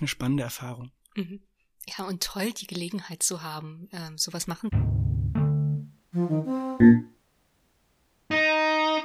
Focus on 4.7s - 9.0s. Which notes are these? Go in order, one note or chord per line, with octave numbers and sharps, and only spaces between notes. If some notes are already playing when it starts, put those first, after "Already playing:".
D2 G#2 C3
D3 A3
F3
D#3
C4
A#2 D4
D#4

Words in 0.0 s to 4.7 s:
eine spannende Erfahrung. Mhm. Ja, und toll, die Gelegenheit zu haben, ähm, sowas machen